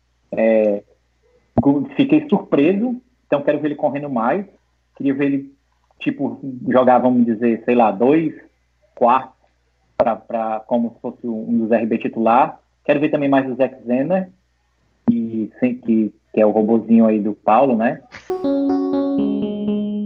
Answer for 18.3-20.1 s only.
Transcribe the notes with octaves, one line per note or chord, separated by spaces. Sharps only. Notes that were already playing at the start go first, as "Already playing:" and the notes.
Already playing: F#4
C#4
F#4
C#4
G#3
G#3
G#3